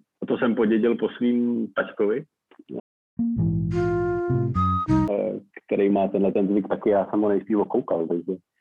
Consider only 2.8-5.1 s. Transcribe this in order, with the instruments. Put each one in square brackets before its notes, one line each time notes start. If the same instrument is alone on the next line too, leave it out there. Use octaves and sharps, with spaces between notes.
[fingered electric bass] A#3
A#1 G#2 E3
[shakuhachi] F4
[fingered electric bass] A2 C3
[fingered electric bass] F#2 [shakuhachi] D#6
[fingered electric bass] F1 C2 G3 [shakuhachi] D#4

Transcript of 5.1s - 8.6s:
který má tenhle ten zvyk, taky já jsem ho nejspíš koukal, takže